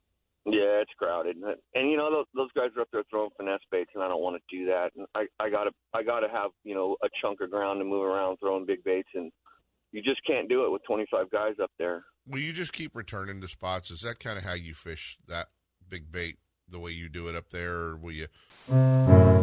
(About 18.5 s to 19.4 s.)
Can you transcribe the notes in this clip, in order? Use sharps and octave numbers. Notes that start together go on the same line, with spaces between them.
C3
F#2 A2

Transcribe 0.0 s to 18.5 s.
Yeah, it's crowded, and, and you know those, those guys are up there throwing finesse baits, and I don't want to do that. And I I gotta I gotta have you know a chunk of ground to move around throwing big baits, and you just can't do it with 25 guys up there. Will you just keep returning to spots? Is that kind of how you fish that big bait the way you do it up there, or will you